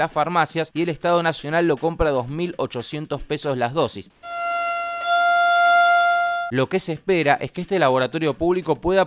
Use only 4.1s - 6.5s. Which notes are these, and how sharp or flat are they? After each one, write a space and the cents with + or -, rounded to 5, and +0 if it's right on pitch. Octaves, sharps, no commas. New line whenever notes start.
F5 -25
F5 -5